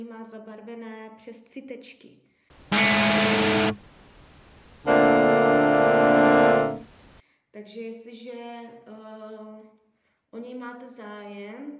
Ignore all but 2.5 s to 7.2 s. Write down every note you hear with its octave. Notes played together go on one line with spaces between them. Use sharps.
G#2 A3
A#2 D3 A3 A#3 C4 D4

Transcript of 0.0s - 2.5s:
má zabarvené přes citečky.